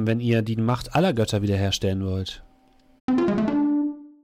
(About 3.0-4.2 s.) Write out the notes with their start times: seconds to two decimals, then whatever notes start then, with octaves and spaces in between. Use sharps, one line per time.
3.08 C4
3.18 F4
3.28 G#3
3.38 A3
3.48 D4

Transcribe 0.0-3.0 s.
wenn ihr die Macht aller Götter wiederherstellen wollt?